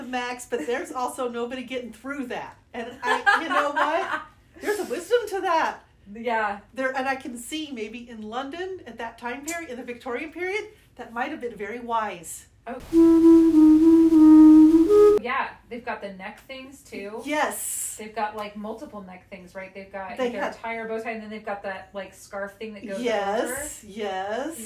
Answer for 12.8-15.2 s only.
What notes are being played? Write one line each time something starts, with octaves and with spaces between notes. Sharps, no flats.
E4
E4
D#4
E4
E4
D#4
E4
G#4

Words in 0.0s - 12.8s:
max, but there's also nobody getting through that. And I, you know what? There's a wisdom to that. Yeah. There, and I can see maybe in London at that time period, in the Victorian period, that might have been very wise. Oh